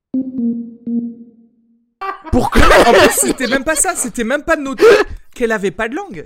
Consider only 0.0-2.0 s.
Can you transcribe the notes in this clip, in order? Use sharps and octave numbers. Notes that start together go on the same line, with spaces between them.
C4
A#3
A#3